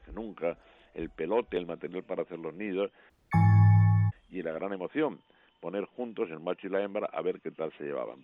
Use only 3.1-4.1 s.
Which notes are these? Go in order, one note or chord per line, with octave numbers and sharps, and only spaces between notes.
G#2 E3 G#5 C#6 A6 C#7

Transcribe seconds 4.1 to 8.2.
y la gran emoción, poner juntos el macho y la hembra a ver qué tal se llevaban.